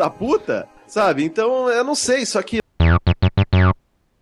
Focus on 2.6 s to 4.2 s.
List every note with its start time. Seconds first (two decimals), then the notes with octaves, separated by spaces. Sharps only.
2.80 E2
2.92 F2
3.07 F2
3.22 F#2
3.37 G2
3.53 F#2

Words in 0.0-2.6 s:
da puta. Sabe? Então, eu não sei, só que